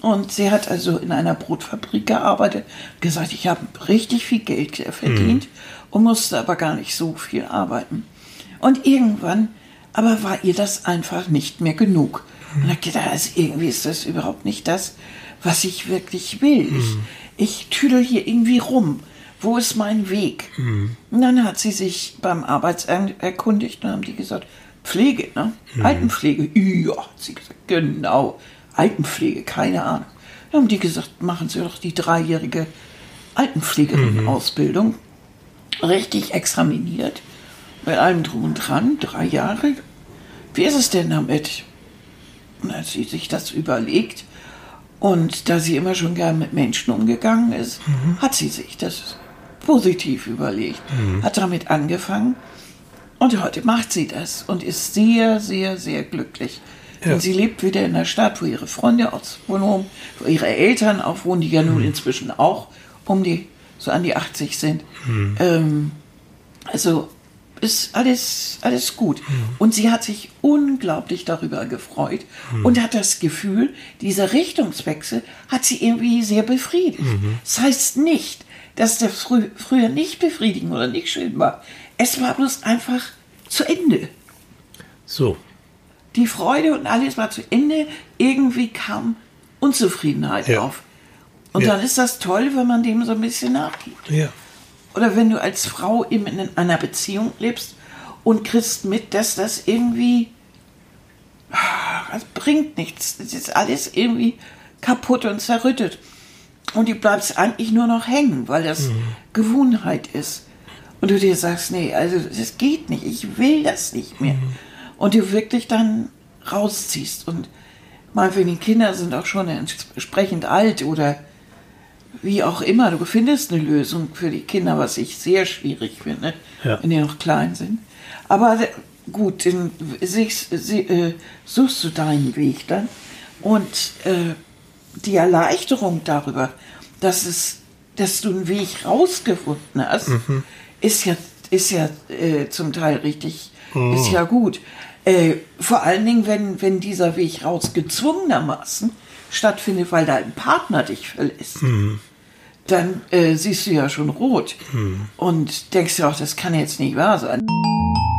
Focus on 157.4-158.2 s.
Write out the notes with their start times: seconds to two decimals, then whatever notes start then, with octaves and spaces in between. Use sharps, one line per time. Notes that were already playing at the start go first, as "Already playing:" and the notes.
Already playing: A3
157.48 E3 A#5
157.64 A3 G#5
157.80 E2
157.95 A2 A5